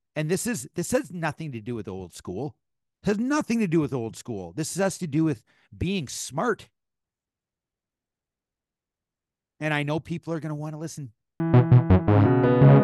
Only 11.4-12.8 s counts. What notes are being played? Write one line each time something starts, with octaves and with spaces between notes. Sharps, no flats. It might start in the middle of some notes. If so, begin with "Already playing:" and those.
Already playing: E3
B2
B2
F#2
G#2
C#3
B2
B3
C#3 G#3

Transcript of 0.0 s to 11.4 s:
And this is this has nothing to do with old school. It has nothing to do with old school. This has to do with being smart. And I know people are going to want to listen.